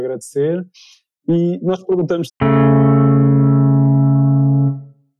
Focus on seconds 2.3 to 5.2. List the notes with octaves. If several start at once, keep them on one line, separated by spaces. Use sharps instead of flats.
C#3 A3